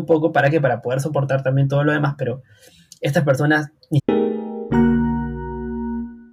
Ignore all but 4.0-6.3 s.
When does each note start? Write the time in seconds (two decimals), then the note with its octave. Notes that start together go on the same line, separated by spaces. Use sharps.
4.08 A3 B3 D#4 G4 G#4 A#4
4.70 B1 D3 A#3 F#4 A#5 F#6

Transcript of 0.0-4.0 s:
un poco para que para poder soportar también todo lo demás, pero estas personas ni